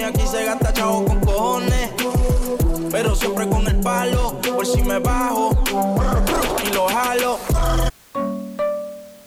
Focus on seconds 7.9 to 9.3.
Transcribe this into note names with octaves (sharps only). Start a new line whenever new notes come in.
G3 A#3 C#4 C#5 C#6
D5 D6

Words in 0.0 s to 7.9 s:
Aquí se gasta chavo con cojones. Pero siempre con el palo. Por si me bajo. Y lo jalo.